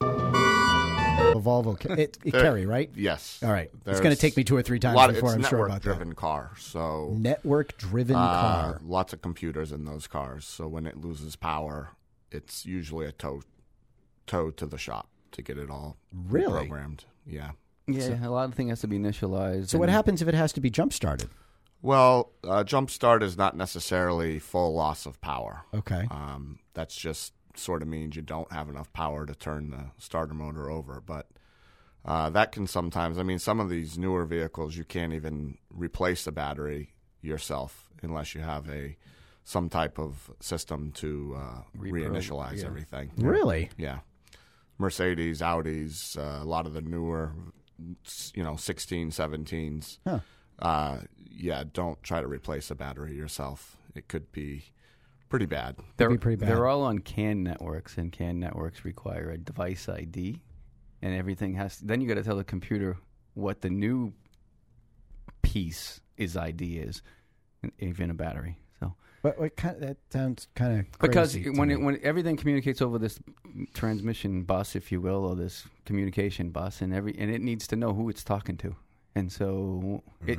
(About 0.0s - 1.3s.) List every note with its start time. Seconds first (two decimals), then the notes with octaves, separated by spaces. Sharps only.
0.01 B2 G#4 D#5
0.18 F2 A#2 B3
0.34 A3 C4 G4 B5 D6 F#6
0.67 E2 A3
0.97 D#2 A#2 D#3 A5
1.18 D#2 A2 A#4 C#5 A#5